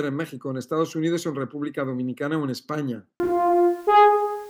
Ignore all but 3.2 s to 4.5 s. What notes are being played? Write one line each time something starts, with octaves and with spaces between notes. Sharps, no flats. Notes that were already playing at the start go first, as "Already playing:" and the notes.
Already playing: F4
G#4